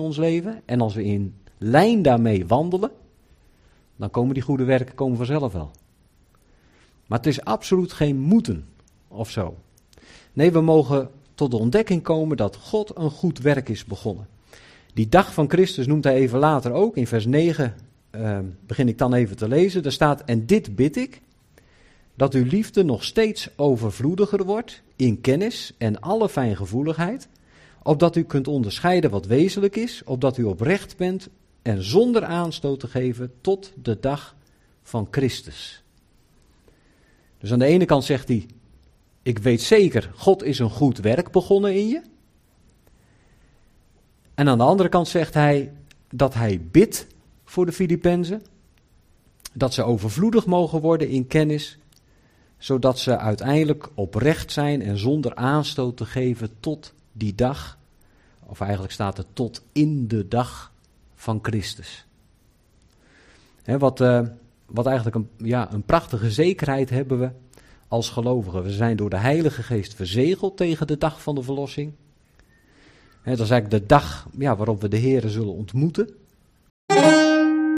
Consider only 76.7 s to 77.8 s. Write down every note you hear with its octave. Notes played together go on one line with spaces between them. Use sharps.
G4
C#4
D#4